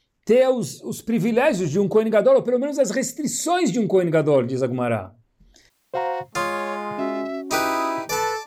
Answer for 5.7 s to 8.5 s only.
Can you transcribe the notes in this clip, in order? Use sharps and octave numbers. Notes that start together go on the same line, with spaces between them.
F#4 C5 F5 A#5
G#3 F4 C#5 C6 D#6 F6
C#4 F#4 E5
D#4 E4 G4 B4 D#6
A4 B4 D5 A5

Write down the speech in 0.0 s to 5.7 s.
ter os, os, privilégios de um Kohen Gadol, ou pelo menos as restrições de um Kohen Gadol, diz a Gemara.